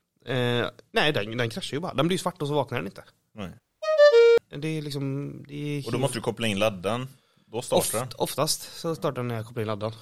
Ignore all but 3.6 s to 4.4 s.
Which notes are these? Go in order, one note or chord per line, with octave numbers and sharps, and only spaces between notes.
D#5
D5
A#4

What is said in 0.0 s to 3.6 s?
Eh, nej, den, den kraschar ju bara. Den blir svart och så vaknar den inte. Nej.